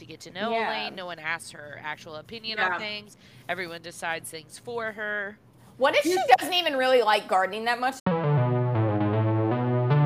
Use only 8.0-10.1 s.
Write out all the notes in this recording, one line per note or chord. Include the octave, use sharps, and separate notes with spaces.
F#3
E3
D3
B2
A2
G#2
G#2
A2
B2
D3